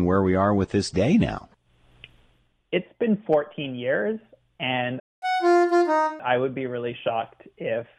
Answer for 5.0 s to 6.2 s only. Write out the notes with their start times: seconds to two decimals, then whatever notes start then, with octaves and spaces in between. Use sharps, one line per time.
5.24 F#5
5.42 F4
5.71 F4
5.87 D#4